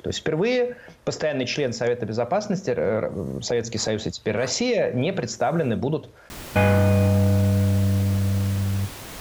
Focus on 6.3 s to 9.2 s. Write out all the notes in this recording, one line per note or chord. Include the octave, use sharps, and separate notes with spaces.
G2 B4 D#5 G#5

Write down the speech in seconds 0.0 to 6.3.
То есть впервые постоянный член Совета Безопасности, Советский Союз и теперь Россия, не представлены будут